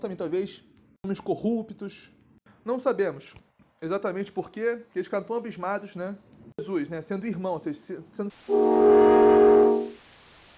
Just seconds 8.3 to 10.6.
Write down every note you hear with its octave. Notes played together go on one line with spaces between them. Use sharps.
A#3 D#4 F#4 G#4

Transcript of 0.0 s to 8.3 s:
também, talvez homens corruptos. Não sabemos exatamente por quê, que eles ficaram tão abismados, né? Jesus, né, sendo irmão, ou seja, sendo